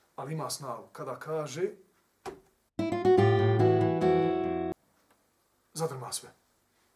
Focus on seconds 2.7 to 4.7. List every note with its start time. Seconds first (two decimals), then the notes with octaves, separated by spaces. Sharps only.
2.79 E4
2.92 F4
3.05 F#4
3.17 A2 F4 G4
3.39 A2
3.59 E3 E4 F#4
3.81 E3
4.01 F2 E4 F#4
4.22 F2
4.44 F2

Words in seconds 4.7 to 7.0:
zadrma sve.